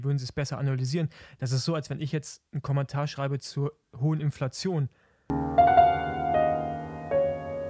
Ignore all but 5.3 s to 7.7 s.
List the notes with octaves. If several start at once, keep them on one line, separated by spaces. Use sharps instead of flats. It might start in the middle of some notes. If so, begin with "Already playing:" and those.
Already playing: D#2 C#3
F5
F#5
F5
D#5
C#5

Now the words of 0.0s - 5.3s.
würden sie es besser analysieren. Das ist so, als wenn ich jetzt einen Kommentar schreibe zur hohen Inflation.